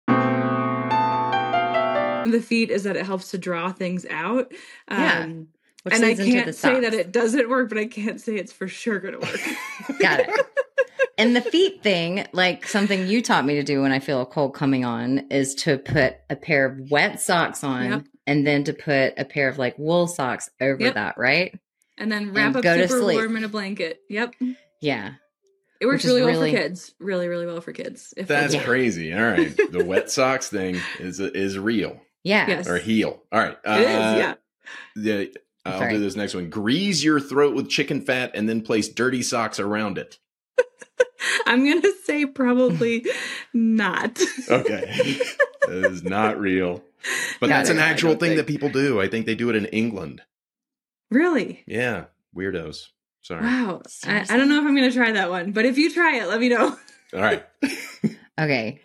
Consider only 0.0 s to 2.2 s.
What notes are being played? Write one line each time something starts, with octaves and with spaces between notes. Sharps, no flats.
B2 A3 C4
A5
A5
G5
F5
E5
D5